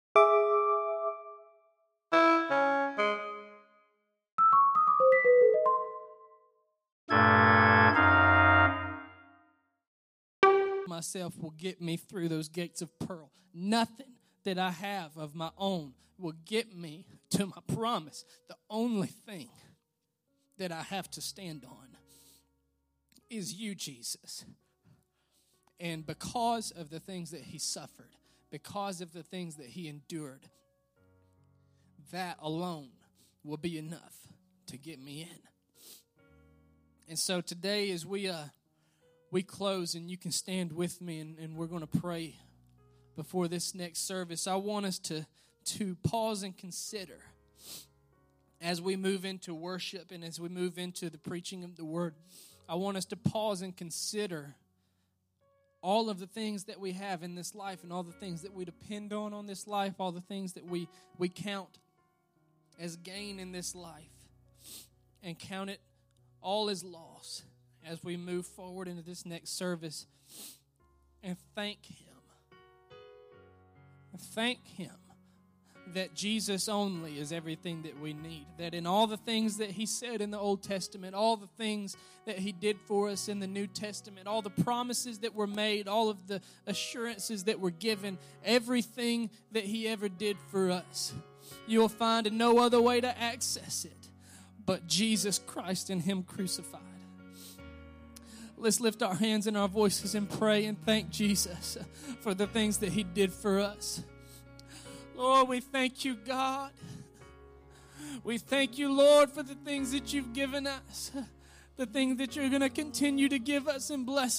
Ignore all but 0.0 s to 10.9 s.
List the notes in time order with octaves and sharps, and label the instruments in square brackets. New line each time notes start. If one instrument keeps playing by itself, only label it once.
[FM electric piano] G#4 E5 D6
[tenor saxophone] E4
C#4
G#3
[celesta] E6
C#6
D#6
D6
C5
B6
B4
A4
D#5
C6
[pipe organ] G2 A#2 A3 A4 G#6
F#2 D#4 F5
[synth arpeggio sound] G4